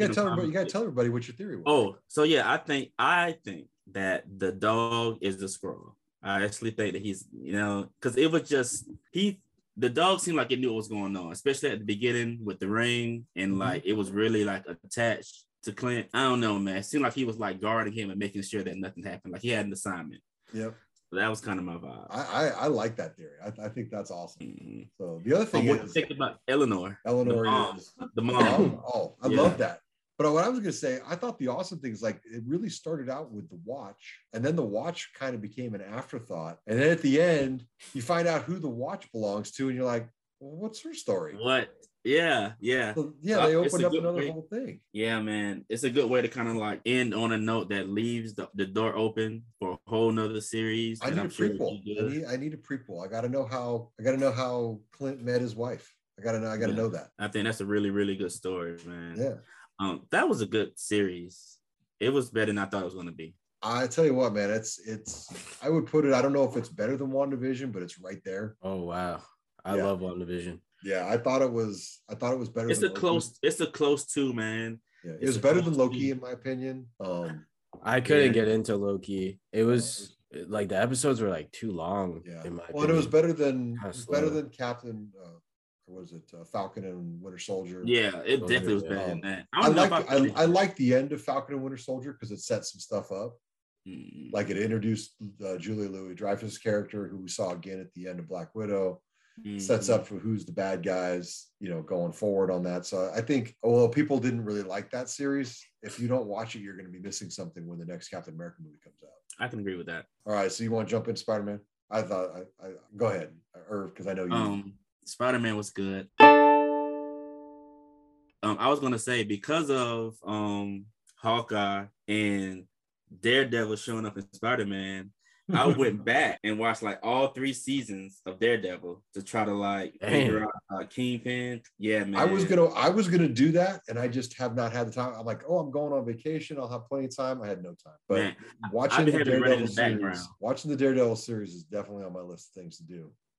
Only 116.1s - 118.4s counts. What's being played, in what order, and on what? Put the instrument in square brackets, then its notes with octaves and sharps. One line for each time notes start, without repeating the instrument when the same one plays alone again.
[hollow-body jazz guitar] D4 A4